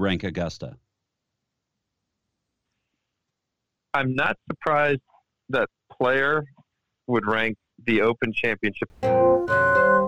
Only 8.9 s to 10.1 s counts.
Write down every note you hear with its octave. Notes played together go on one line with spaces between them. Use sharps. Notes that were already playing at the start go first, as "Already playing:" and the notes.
F2 A#2 C4
F4
F2 B2 D3 C#5 C6 F#6
D#2 G3 C5